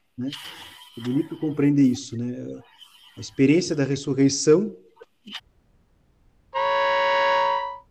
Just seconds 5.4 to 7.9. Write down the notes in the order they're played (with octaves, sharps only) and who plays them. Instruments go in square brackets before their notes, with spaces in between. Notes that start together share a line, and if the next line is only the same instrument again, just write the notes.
[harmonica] C#5 A#5 B5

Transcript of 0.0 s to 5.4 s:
né? É bonito compreender isso, né? A experiência da ressurreição